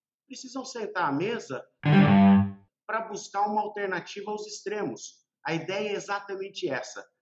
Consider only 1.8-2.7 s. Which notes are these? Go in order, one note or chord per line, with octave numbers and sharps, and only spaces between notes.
D3
G3
D3
G2